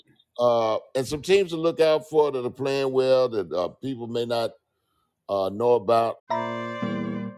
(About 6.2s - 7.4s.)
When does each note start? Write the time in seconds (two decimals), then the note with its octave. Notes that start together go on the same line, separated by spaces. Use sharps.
6.30 A#2 C5 D5 E5 A#5 B5
6.82 E2 A#2 G3 A#3